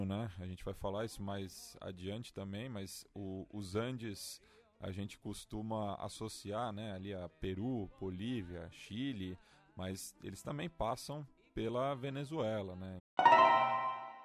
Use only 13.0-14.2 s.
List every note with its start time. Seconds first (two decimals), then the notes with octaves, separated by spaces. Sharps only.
13.19 F#5
13.25 A#5
13.32 E5
13.38 C6
13.45 G5